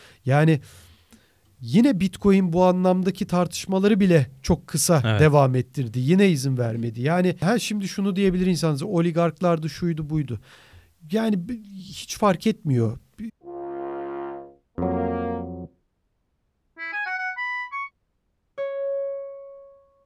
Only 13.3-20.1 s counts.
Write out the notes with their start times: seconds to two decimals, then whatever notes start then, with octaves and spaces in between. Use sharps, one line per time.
13.43 C#2 F4
14.78 F2 F#3 A#3
16.78 E4
16.93 G#5
17.06 F#5
17.18 F#5
17.37 B5
17.72 C#6
18.58 C#5